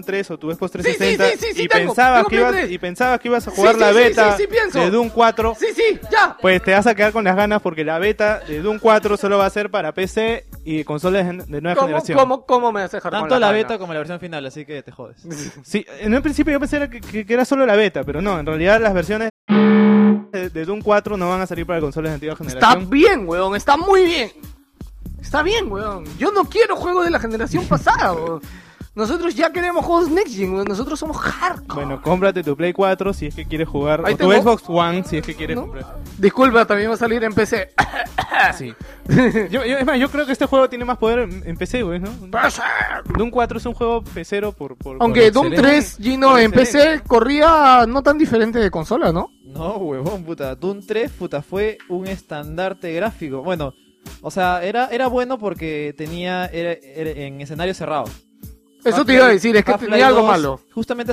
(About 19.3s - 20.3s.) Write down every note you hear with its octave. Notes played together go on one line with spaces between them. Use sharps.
G#3 F#4 A4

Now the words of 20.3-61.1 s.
de, de Doom 4 no van a salir para consolas de antigua Está generación. bien, weón, está muy bien. Está bien, weón. Yo no quiero juegos de la generación pasada, weón. Nosotros ya queremos juegos Next Gen, weón. Nosotros somos hardcore. Bueno, cómprate tu Play 4 si es que quieres jugar, Ahí o tu tengo- Xbox One si es que quieres ¿No? comprar. Disculpa, también va a salir en PC. Sí. Yo, yo- es más, yo creo que este juego tiene más poder en, en PC, güey, ¿no? Doom 4 es un juego pecero por... por Aunque por Doom excelencia. 3, Gino, Por en excelencia. PC corría no tan diferente de consola, ¿no? No, huevón, puta. Doom 3, puta, fue un estandarte gráfico. Bueno, o sea, era, era bueno porque tenía era, era en escenarios cerrados. Eso te iba a decir, es que tenía algo 2 malo. Justamente